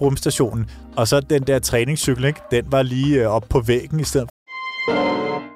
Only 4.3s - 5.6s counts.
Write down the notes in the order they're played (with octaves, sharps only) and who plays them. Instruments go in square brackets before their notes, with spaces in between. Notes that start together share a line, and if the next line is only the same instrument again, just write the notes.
[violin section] C6
[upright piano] B1 D4 E5 [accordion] G#2 D3 F#3 [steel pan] A#4